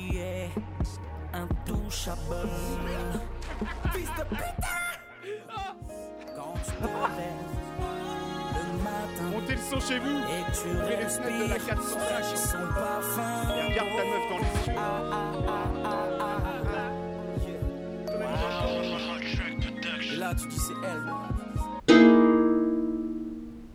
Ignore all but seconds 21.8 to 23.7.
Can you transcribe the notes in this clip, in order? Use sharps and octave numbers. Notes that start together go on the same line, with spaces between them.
A#3 D#4 E4 G#4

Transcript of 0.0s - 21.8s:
est intouchable. Fils de putain! Quand tu te le matin Montez le son chez vous et tu Ouvrez les fenêtres de la respires 405 son parfum. et regarde ta meuf dans les yeux. Ah, ah, ah, ah, ah. Et là, tu dis c'est elle.